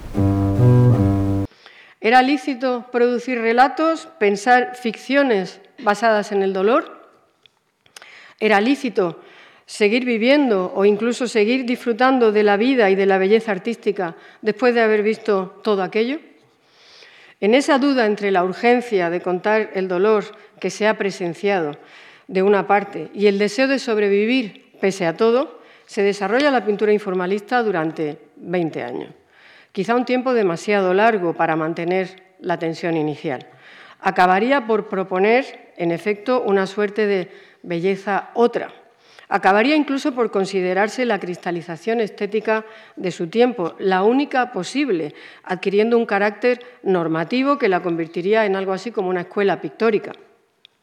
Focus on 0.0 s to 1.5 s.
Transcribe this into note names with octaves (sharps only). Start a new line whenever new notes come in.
G2
B2
G2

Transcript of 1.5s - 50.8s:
¿Era lícito producir relatos, pensar ficciones basadas en el dolor? ¿Era lícito seguir viviendo o incluso seguir disfrutando de la vida y de la belleza artística después de haber visto todo aquello? En esa duda entre la urgencia de contar el dolor que se ha presenciado de una parte y el deseo de sobrevivir pese a todo, se desarrolla la pintura informalista durante 20 años. Quizá un tiempo demasiado largo para mantener la tensión inicial. Acabaría por proponer, en efecto, una suerte de belleza otra, Acabaría incluso por considerarse la cristalización estética de su tiempo, la única posible, adquiriendo un carácter normativo que la convertiría en algo así como una escuela pictórica.